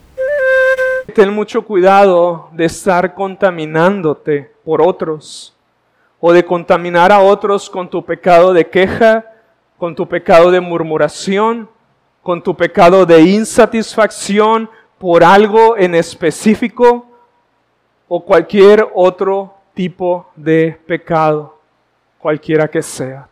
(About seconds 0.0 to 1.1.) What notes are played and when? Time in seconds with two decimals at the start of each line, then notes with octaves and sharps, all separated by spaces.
0.18 C5
0.28 D5
0.39 C5
0.77 C5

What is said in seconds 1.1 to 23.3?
ten mucho cuidado de estar contaminándote por otros o de contaminar a otros con tu pecado de queja, con tu pecado de murmuración, con tu pecado de insatisfacción por algo en específico o cualquier otro tipo de pecado, cualquiera que sea.